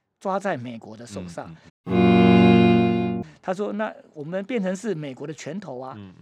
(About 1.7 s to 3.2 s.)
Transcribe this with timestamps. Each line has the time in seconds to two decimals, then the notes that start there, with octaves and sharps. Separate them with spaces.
1.88 F#2 A#2 F4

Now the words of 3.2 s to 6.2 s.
他说那我们变成是美国的拳头啊，